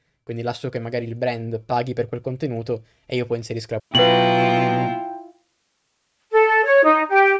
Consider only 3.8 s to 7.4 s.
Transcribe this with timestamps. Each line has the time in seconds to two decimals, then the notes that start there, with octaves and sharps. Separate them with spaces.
3.95 B2 F#3 E4 F4 B4 G5 F#7
6.31 A4
6.65 C#5
6.84 D#4
7.09 G4